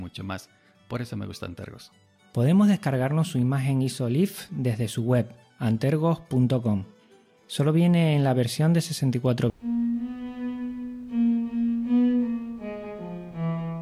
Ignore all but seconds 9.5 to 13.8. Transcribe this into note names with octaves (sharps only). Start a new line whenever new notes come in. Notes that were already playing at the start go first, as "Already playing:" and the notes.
A#3
B3
A#3
A#3
B3
A#3
G#3
F3
E3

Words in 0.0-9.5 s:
mucho más. Por eso me gusta Antergos. Podemos descargarnos su imagen ISOLIF desde su web, antergos.com. Solo viene en la versión de 64